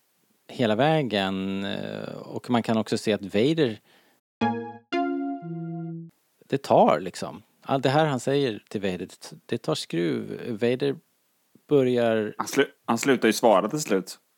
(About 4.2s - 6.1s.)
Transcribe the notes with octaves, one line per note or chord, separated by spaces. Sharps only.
A2 A#3 G#5
C#4 F4 F5
E3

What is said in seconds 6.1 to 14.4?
det tar liksom. Allt det här han säger till Vader, det- det tar skruv. Vader börjar, Han, slu, han slutar ju svara till slut.